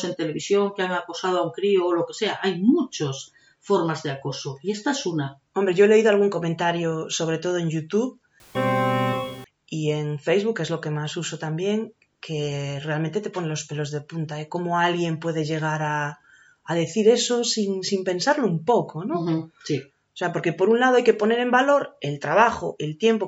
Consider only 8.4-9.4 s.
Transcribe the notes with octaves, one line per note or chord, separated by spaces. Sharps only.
B2 G3 C4 C#6